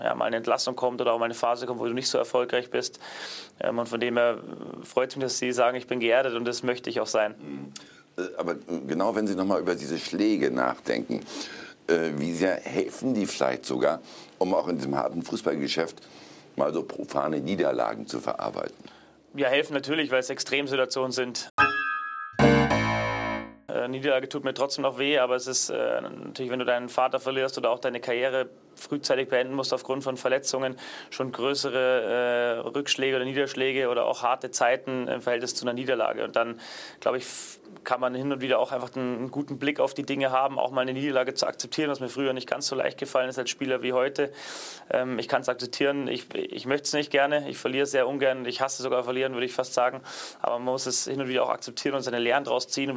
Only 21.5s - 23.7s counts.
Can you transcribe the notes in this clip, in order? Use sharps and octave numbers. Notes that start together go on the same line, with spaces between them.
D#6 E6 G6 G#6 D#7 E7
C#2 A#3 D4
A1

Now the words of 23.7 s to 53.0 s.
Äh, Niederlage tut mir trotzdem noch weh, aber es ist äh, natürlich, wenn du deinen Vater verlierst oder auch deine Karriere frühzeitig beenden musst aufgrund von Verletzungen, schon größere äh, Rückschläge oder Niederschläge oder auch harte Zeiten im Verhältnis zu einer Niederlage. Und dann, glaube ich, kann man hin und wieder auch einfach einen guten Blick auf die Dinge haben, auch mal eine Niederlage zu akzeptieren, was mir früher nicht ganz so leicht gefallen ist als Spieler wie heute. Ähm, ich kann es akzeptieren, ich, ich möchte es nicht gerne, ich verliere sehr ungern, ich hasse sogar verlieren, würde ich fast sagen, aber man muss es hin und wieder auch akzeptieren und seine Lehren daraus ziehen und